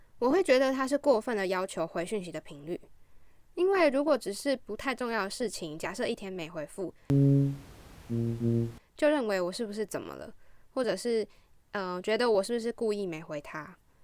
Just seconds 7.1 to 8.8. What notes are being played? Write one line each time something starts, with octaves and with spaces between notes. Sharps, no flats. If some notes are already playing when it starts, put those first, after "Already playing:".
Already playing: C#3
A#2
A#2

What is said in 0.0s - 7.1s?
我会觉得他是过分的要求回讯息的频率。因为如果只是不太重要的事情，假设一天没回复，